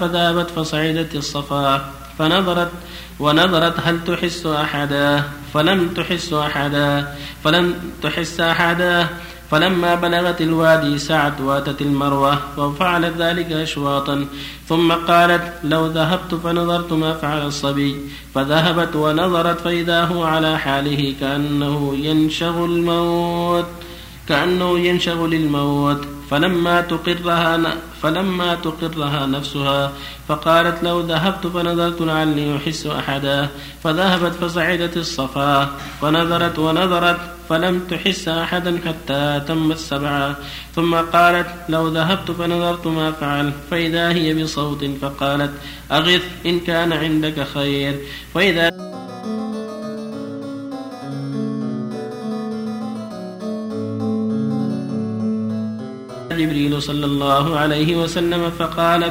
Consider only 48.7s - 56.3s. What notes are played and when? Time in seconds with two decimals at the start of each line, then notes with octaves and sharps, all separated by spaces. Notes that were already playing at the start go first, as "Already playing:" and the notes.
Already playing: F#3
48.79 D#4
48.93 A#2 C4
49.08 B3
49.23 A3 B3
49.38 C4
49.52 A3 D4
49.68 D#4
49.82 D3 D#4
49.97 D4
50.12 A#2 C#4
50.42 A#2 C#4
50.72 E3 C4
50.91 B3
51.02 C#3
51.11 A#3
51.32 A3
51.61 B2
51.91 D3 B3
52.11 B3
52.21 A3
52.31 B3
52.51 A#2 A#3
52.67 B3
52.81 A#2 C4
52.95 E4
53.11 F#3 D#4
53.40 A3 D#4
53.70 A2 C#4
54.00 A2 C4
54.30 C#3
54.51 C4
54.60 F#3
54.70 D4
54.89 A2
55.20 A2
55.50 E3
55.79 C3
56.09 B2 E4